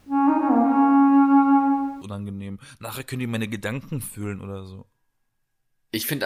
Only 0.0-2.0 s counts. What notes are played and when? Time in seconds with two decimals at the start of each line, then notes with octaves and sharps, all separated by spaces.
0.09 C#4
0.28 D#4
0.40 C#4
0.51 A#3
0.63 C#4